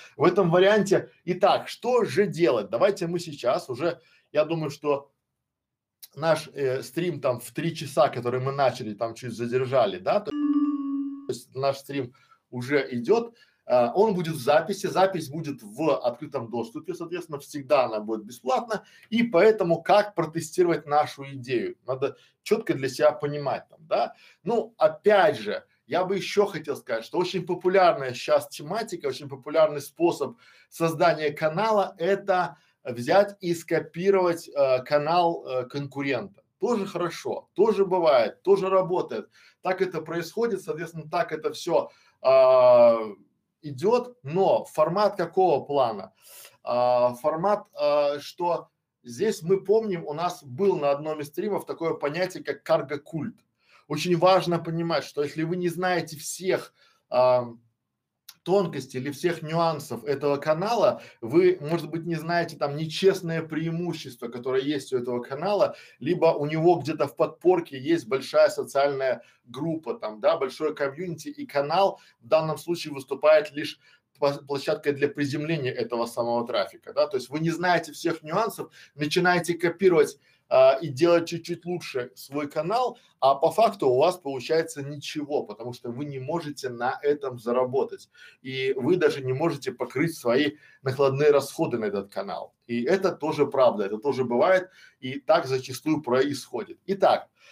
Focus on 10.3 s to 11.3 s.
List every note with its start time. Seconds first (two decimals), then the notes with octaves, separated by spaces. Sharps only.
10.31 D4
10.42 C#4
10.53 D4
10.65 C#4